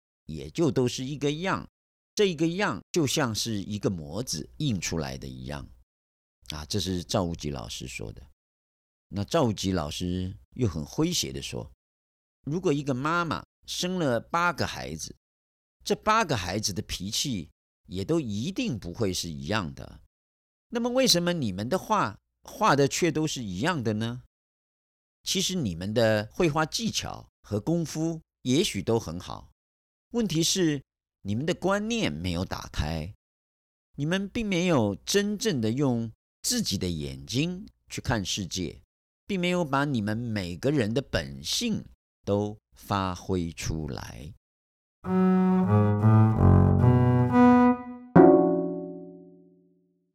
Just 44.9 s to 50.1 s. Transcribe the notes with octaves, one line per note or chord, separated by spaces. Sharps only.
F#3
G#2
A2
F#1
B2
B3
F3 C#4 D4 E4 F#4